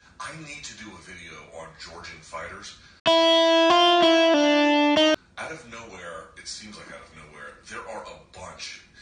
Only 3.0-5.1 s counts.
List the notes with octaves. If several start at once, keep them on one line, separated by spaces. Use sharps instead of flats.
E4
F4
E4
D4
D#4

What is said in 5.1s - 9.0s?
Out of nowhere, it seems like out of nowhere, there are a bunch,